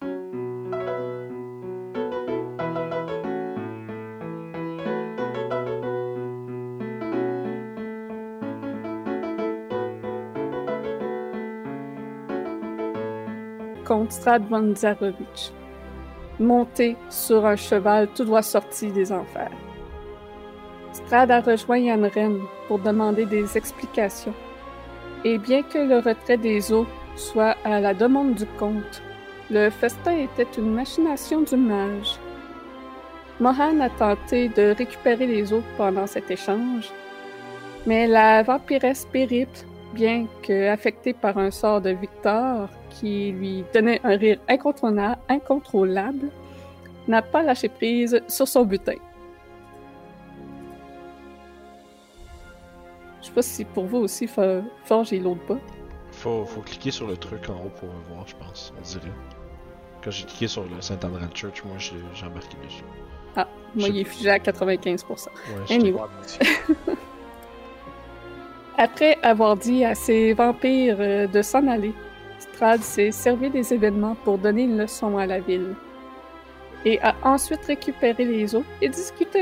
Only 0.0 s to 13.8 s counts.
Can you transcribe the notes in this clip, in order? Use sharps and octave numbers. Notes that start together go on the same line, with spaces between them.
F#3 C#4
B2
F#3
E5
C#5
B4 E5
B2
B2
F#3
B3 A4 C#5
F#4 B4
B2 E4 A4
E3 B4 E5
B4 E5
E3 B4 E5
A4 C#5
A3 C#4 F#4
A2
A3
E3
E3
C#5
A3 F#4 B4
B2 F#4 B4
A4 C#5
B2 B4 E5
A4 C#5
B2 F#4 B4
B2
B2
A3
E4
B2 C#4 F#4
A3
A3
A3
A2 C#4
C#4
A3
E4
A3 C#4 F#4
E4
A3 E4 A4
A2 F#4 B4
A3 F#4 B4
C#3 E4 A4
F#4 B4
A3 B4 E5
A4 C#5
A3 F#4 B4
A3
C#3
A3
A3 C#4 F#4
E4
A3 E4
E4 A4
A2 A4 C#5
A3
A3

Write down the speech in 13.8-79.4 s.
comte Strad von monté sur un cheval tout droit sorti des enfers. Strad a rejoint Yanren pour demander des explications. Et bien que le retrait des eaux soit à la demande du comte, le festin était une machination du mage. Mohan a tenté de récupérer les eaux pendant cet échange, mais la vampiresse Périple, bien que affectée par un sort de Victor qui lui donnait un rire incontrôlable, n'a pas lâché prise sur son butin. Je sais pas si pour vous aussi, Forge et l'autre pas. Faut, faut cliquer sur le truc en haut pour voir, je pense, on dirait. Quand j'ai cliqué sur le Saint-André Church, moi j'ai embarqué dessus. Ah, moi il est figé à 95%. Ouais, anyway. Après avoir dit à ces vampires euh, de s'en aller, Strad s'est servi des événements pour donner une leçon à la ville et a ensuite récupéré les eaux et discuté